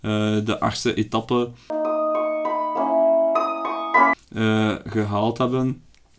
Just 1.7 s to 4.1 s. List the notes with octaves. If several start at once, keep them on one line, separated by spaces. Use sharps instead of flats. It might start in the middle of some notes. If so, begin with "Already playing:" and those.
Already playing: A#3 D#4
D#6
C#6
B5
A#3 C#4 E4
D#6
C#6
A#3 C#4 B5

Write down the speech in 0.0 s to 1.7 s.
de achtste etappe